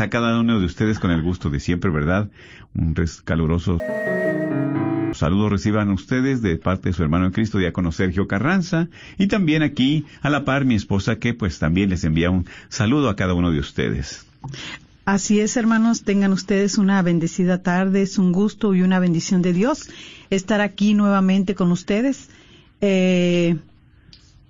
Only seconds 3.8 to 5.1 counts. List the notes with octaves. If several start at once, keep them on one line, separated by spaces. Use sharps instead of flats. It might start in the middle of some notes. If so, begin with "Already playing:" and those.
Already playing: G#3 B3 D#5
A3
F#3
D#3
C#3
A2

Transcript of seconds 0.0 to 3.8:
a cada uno de ustedes con el gusto de siempre, ¿verdad? Un caluroso